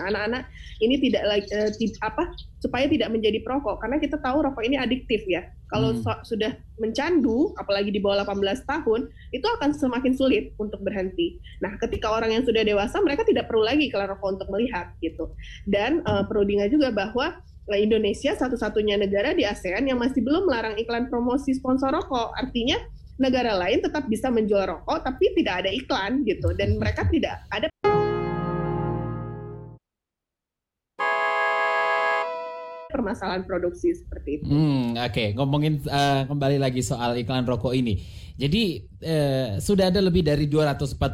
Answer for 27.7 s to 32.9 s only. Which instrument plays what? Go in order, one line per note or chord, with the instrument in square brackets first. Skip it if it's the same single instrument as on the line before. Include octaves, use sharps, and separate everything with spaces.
[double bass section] A#1 D#3 F3 [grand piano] G#4
[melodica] G#4 C#5 C6 [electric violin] B4 E5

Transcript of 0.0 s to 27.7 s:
Anak-anak ini tidak lagi uh, apa supaya tidak menjadi perokok. Karena kita tahu rokok ini adiktif ya. Kalau hmm. so, sudah mencandu apalagi di bawah 18 tahun itu akan semakin sulit untuk berhenti. Nah ketika orang yang sudah dewasa mereka tidak perlu lagi kalau rokok untuk melihat gitu. Dan uh, perlu diingat juga bahwa Indonesia satu-satunya negara di ASEAN yang masih belum melarang iklan promosi sponsor rokok. Artinya negara lain tetap bisa menjual rokok tapi tidak ada iklan gitu dan mereka tidak ada